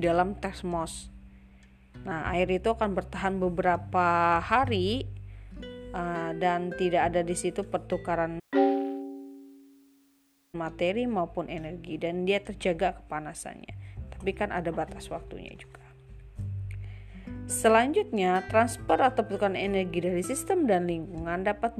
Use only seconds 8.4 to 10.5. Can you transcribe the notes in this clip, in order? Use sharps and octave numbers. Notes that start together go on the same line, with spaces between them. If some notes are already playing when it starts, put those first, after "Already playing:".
C#4 G4 C#5 G5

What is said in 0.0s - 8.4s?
dalam termos. Nah, air itu akan bertahan beberapa hari uh, dan tidak ada di situ pertukaran